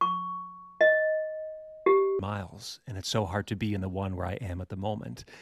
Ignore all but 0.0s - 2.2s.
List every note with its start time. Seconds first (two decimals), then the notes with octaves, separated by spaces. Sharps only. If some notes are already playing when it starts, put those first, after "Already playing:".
0.01 C#6
0.81 D#5
1.86 G4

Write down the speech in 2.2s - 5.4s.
miles. And it's so hard to be in the one where I am at the moment.